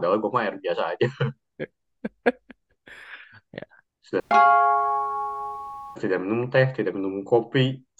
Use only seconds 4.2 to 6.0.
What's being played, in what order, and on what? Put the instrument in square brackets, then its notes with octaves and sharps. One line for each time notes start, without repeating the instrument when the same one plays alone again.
[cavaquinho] G#4 F5 [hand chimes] G#5 C#6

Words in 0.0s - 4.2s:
Udahlah, gue mah air biasa aja. Ya.